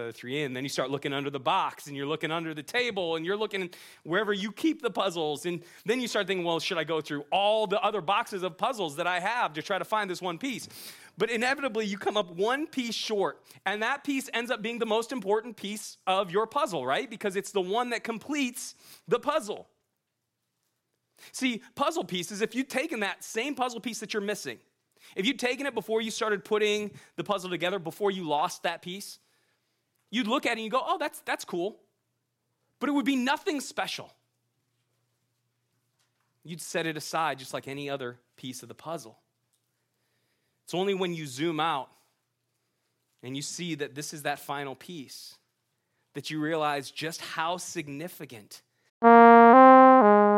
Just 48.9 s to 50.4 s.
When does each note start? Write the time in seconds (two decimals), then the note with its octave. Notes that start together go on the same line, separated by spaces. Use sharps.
49.04 A#3
49.53 C4
50.02 G#3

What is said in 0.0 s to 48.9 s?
other three in. Then you start looking under the box and you're looking under the table and you're looking wherever you keep the puzzles. And then you start thinking, well, should I go through all the other boxes of puzzles that I have to try to find this one piece? But inevitably, you come up one piece short. And that piece ends up being the most important piece of your puzzle, right? Because it's the one that completes the puzzle. See, puzzle pieces, if you'd taken that same puzzle piece that you're missing, if you'd taken it before you started putting the puzzle together, before you lost that piece, you'd look at it and you go, oh, that's, that's cool. But it would be nothing special. You'd set it aside just like any other piece of the puzzle. It's only when you zoom out and you see that this is that final piece that you realize just how significant